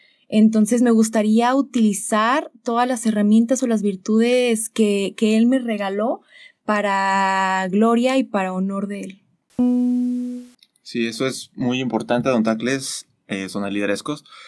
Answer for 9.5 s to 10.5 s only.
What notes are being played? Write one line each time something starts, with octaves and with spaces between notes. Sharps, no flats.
B3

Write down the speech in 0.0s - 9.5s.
Entonces me gustaría utilizar todas las herramientas o las virtudes que, que Él me regaló para gloria y para honor de Él.